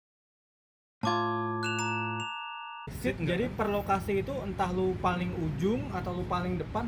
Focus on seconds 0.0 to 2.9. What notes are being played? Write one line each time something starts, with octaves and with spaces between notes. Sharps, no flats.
A2 F4 A5 D6 G#6
F#6 E7 F7
A#5 E7
F7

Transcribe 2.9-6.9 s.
seat, Seat enggak, jadi kan? per lokasi itu entah lu paling ujung atau lu paling depan